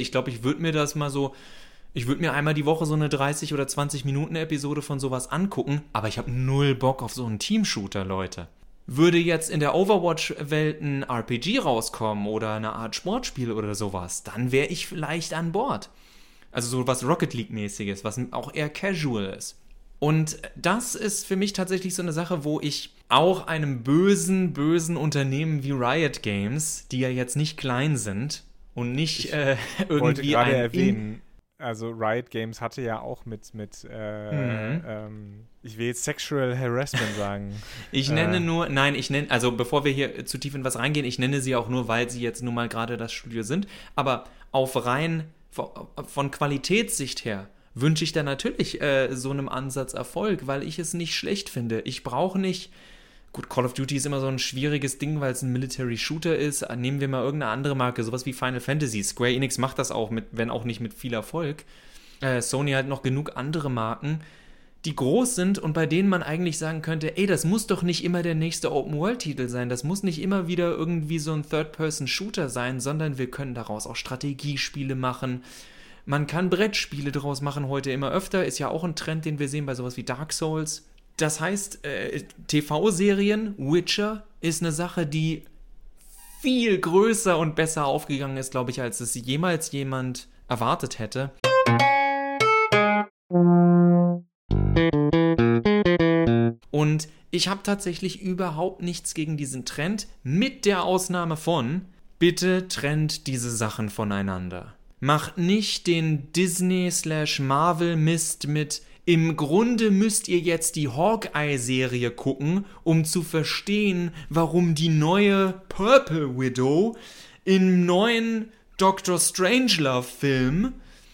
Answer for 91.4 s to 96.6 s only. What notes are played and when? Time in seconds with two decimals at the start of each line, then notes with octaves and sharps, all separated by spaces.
91.44 C5
91.66 A#2
91.79 C#4
92.40 A4
92.72 G#3
93.33 F3
94.51 G1
94.76 E3
94.93 D3
95.13 E3
95.38 A#2
95.65 G#3
95.85 F3
95.99 E3
96.27 A#2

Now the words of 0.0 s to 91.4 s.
Ich glaube, ich würde mir das mal so ich würde mir einmal die Woche so eine 30 oder 20 Minuten Episode von sowas angucken, aber ich habe null Bock auf so einen Team-Shooter, Leute. Würde jetzt in der Overwatch-Welt ein RPG rauskommen oder eine Art Sportspiel oder sowas, dann wäre ich vielleicht an Bord. Also so was Rocket League-mäßiges, was auch eher casual ist. Und das ist für mich tatsächlich so eine Sache, wo ich auch einem bösen, bösen Unternehmen wie Riot Games, die ja jetzt nicht klein sind und nicht äh, irgendwie gerade erwähnen, also Riot Games hatte ja auch mit, mit äh, mhm. ähm, ich will jetzt Sexual Harassment sagen. ich nenne äh, nur, nein, ich nenne, also bevor wir hier zu tief in was reingehen, ich nenne sie auch nur, weil sie jetzt nun mal gerade das Studio sind. Aber auf rein von Qualitätssicht her wünsche ich da natürlich äh, so einem Ansatz Erfolg, weil ich es nicht schlecht finde. Ich brauche nicht Gut, Call of Duty ist immer so ein schwieriges Ding, weil es ein Military Shooter ist. Nehmen wir mal irgendeine andere Marke, sowas wie Final Fantasy. Square Enix macht das auch, mit, wenn auch nicht mit viel Erfolg. Äh, Sony hat noch genug andere Marken, die groß sind und bei denen man eigentlich sagen könnte, ey, das muss doch nicht immer der nächste Open-World-Titel sein, das muss nicht immer wieder irgendwie so ein Third-Person-Shooter sein, sondern wir können daraus auch Strategiespiele machen. Man kann Brettspiele daraus machen, heute immer öfter, ist ja auch ein Trend, den wir sehen bei sowas wie Dark Souls. Das heißt, äh, TV-Serien, Witcher, ist eine Sache, die viel größer und besser aufgegangen ist, glaube ich, als es jemals jemand erwartet hätte.